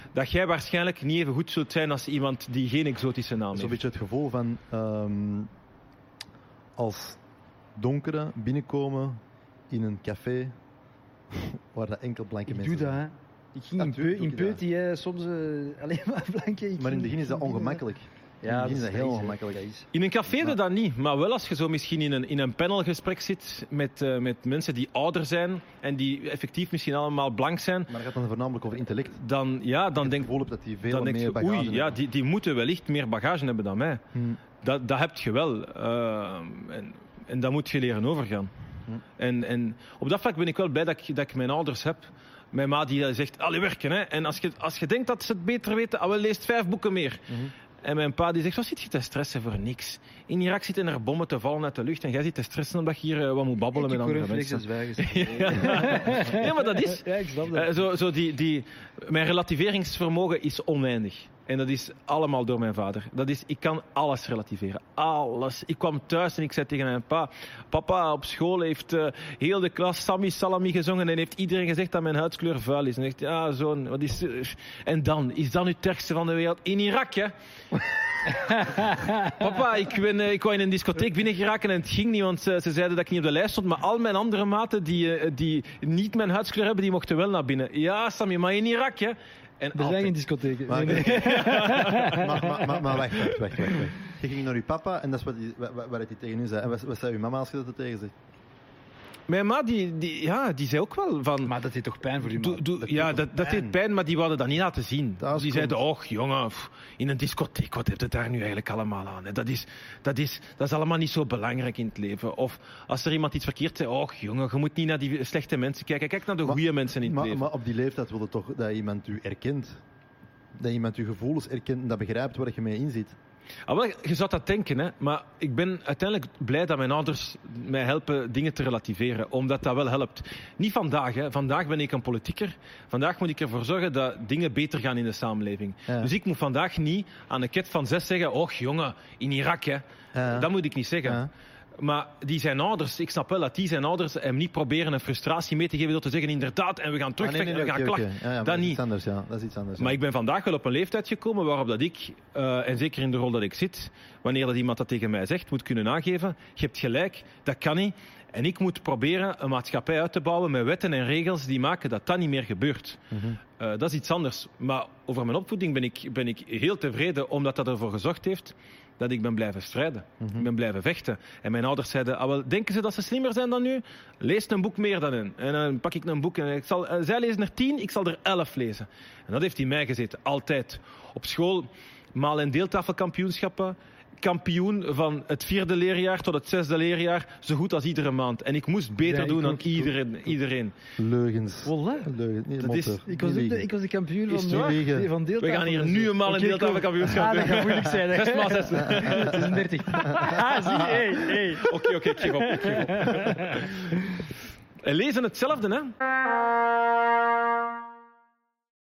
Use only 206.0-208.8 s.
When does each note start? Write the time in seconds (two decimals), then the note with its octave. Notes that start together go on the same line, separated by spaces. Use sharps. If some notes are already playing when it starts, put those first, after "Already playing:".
Already playing: C4
206.25 A#3